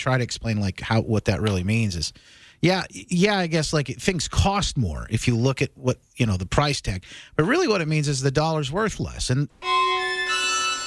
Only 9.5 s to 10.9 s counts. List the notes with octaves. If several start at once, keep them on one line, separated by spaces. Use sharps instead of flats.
F#4 C6
A6
E6 F#6